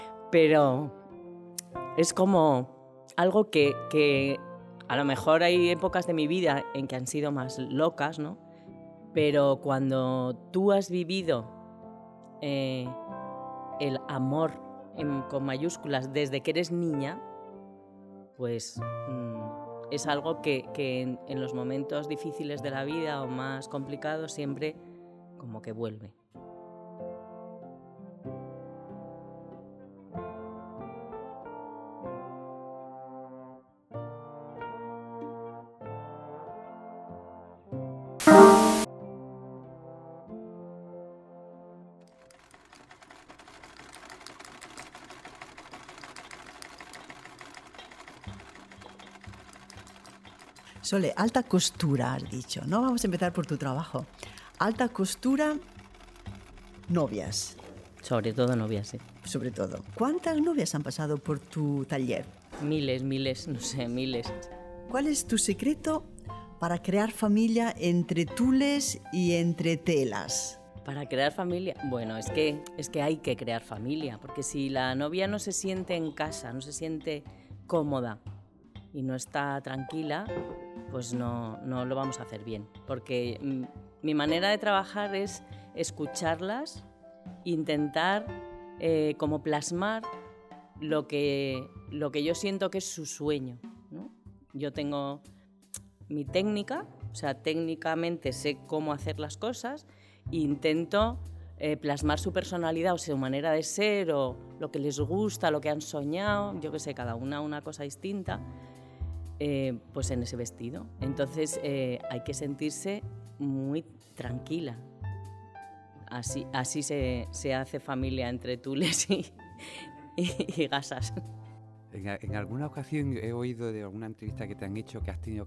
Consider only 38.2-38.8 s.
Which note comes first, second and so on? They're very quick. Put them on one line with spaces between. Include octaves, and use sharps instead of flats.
D#4 G3 G4 A3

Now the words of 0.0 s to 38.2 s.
pero es como algo que, que a lo mejor hay épocas de mi vida en que han sido más locas, ¿no? Pero cuando tú has vivido eh, el amor con mayúsculas desde que eres niña, pues es algo que, en, los momentos difíciles de la vida o más complicados siempre como que vuelve.